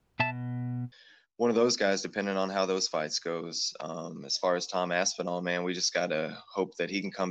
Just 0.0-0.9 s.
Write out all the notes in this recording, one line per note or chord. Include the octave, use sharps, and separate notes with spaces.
B2 E5 A5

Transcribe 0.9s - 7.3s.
one of those guys, depending on how those fights goes. Um, as far as Tom Aspinall, man, we just gotta hope that he can come